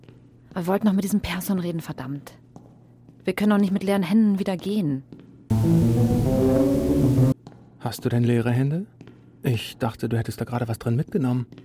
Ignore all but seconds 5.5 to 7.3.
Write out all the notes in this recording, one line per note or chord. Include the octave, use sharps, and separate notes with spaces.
A2
E3
A#2
B3
G1
C3
C3
C#4
D2
D3
B2
C3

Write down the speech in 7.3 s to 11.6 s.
Hast du denn leere Hände? Ich dachte, du hättest da gerade was drin mitgenommen.